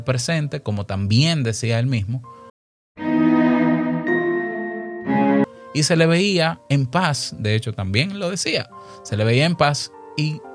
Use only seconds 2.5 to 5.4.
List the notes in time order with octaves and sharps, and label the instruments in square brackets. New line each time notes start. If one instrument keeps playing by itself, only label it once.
[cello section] E3 B3 D#4
[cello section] A3 [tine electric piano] F4 A#6
[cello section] C#3 G#3 C#4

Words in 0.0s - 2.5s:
presente, como también decía él mismo,